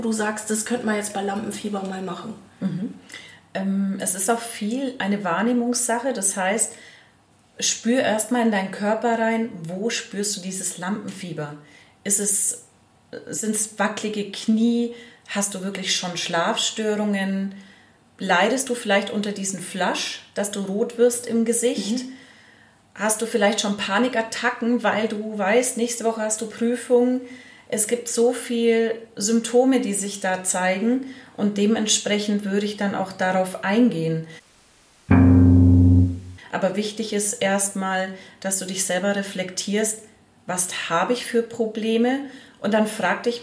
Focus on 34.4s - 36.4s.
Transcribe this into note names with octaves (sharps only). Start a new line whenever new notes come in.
F#2 A#3 C4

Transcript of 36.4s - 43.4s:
Aber wichtig ist erstmal, dass du dich selber reflektierst, was habe ich für Probleme und dann frag dich